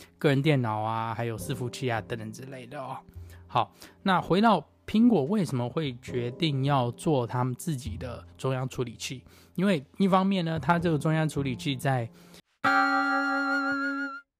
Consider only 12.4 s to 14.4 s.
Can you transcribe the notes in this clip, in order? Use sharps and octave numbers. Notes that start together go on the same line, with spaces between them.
C#4 G5 D6 E6 F6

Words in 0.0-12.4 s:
个人电脑啊，还有伺服器啊等等之类的哦。好，那回到。苹果为什么会决定要做他们自己的中央处理器？因为一方面呢，它这个中央处理器在